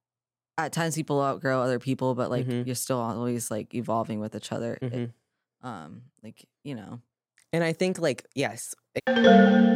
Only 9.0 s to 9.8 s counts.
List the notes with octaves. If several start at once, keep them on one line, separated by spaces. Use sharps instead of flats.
A#3 C5
A#4
G3 A4 C5
A#3